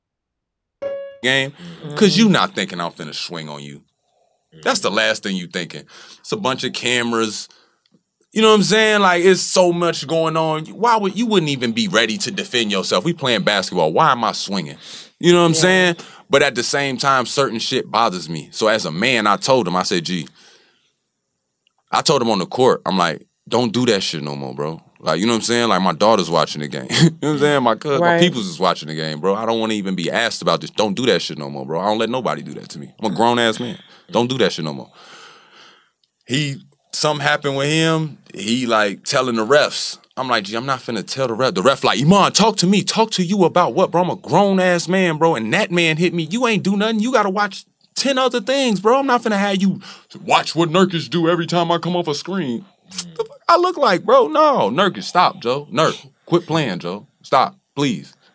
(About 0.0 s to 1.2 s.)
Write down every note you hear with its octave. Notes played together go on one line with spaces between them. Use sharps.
C#5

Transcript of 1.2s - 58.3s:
game mm-hmm. because you not thinking I'm finna swing on you. That's the last thing you thinking. It's a bunch of cameras. You know what I'm saying? Like it's so much going on. Why would you wouldn't even be ready to defend yourself? We playing basketball. Why am I swinging? You know what I'm saying? But at the same time, certain shit bothers me. So as a man, I told him, I said, "Gee," I told him on the court, I'm like, "Don't do that shit no more, bro." Like you know what I'm saying? Like my daughter's watching the game. you know what I'm saying? My cuz, my people's is watching the game, bro. I don't want to even be asked about this. Don't do that shit no more, bro. I don't let nobody do that to me. I'm a grown ass man. Don't do that shit no more he something happened with him. He like telling the refs. I'm like, gee, I'm not finna tell the ref. The ref like, Iman, talk to me. Talk to you about what, bro? I'm a grown ass man, bro. And that man hit me. You ain't do nothing. You gotta watch ten other things, bro. I'm not finna have you watch what Nurkic do every time I come off a screen. The fuck I look like, bro. No, Nurkic, stop, Joe. Nurk, quit playing, Joe. Stop, please.